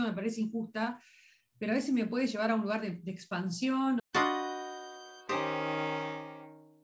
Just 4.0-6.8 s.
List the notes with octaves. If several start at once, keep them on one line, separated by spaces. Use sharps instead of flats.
D4 F4 F#4 B4 D#5 A5 G6
D#3 C#4 D#4 G4 C5 D#6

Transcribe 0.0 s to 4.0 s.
me parece injusta, pero a veces me puede llevar a un lugar de, expansión